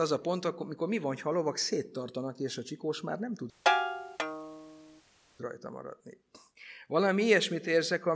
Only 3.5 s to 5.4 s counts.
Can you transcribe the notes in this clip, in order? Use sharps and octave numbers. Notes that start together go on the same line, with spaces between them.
F#4 G4 F5 G#5
D#3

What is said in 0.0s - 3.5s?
az a pont, amikor mi van, ha a lovak széttartanak, és a csikós már nem tud